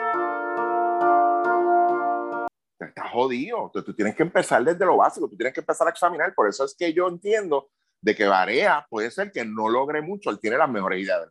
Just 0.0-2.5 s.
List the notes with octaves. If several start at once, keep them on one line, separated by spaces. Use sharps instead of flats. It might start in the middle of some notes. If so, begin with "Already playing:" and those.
Already playing: A#3 A4
D4 F4
A#3
D4 F4
A#3 F4
D4 F4
A#3